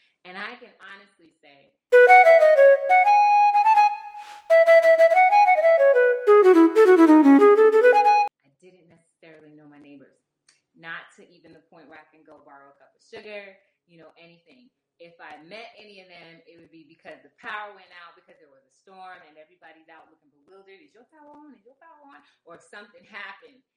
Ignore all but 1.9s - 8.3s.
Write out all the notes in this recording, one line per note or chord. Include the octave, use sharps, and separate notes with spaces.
B4
F#5
E5
D#5
C#5
F#5
G#5
G#5
A5
G#5
E5
E5
E5
E5
E5
F#5
G#5
F#5
D#5
E5
C#5
B4
G#4
F#4
E4
A4
F#4
E4
D#4
C#4
G#4
A4
A4
B4
G#5
G#5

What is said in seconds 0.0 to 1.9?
and I can honestly say